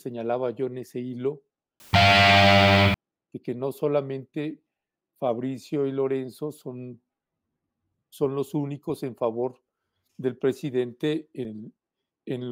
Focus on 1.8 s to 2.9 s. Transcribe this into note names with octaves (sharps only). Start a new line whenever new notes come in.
G2 F5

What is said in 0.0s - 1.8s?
señalaba yo en ese hilo,